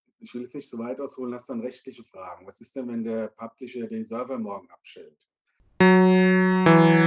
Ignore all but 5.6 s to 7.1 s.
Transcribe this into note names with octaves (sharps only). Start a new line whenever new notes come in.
F#3
E3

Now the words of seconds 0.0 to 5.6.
ich will es nicht so weit ausholen, lass dann rechtliche Fragen. Was ist denn, wenn der Publisher den Server morgen abstellt?